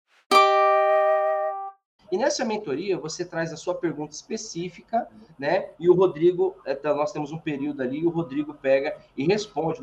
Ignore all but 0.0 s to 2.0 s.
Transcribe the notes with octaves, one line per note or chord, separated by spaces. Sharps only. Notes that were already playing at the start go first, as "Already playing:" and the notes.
G4 D#5 D6